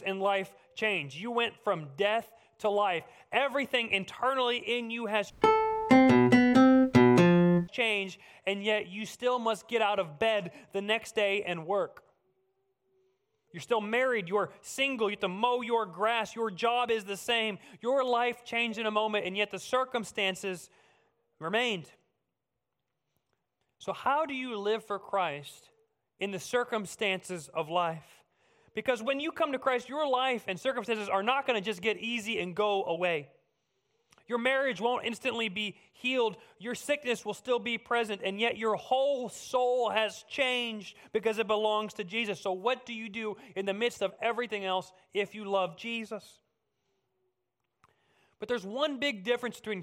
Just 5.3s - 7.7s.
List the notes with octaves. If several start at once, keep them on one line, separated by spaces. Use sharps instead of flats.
A4
C4
B2
B3
C4
B2
F3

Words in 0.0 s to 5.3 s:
in life change. You went from death to life. Everything internally in you has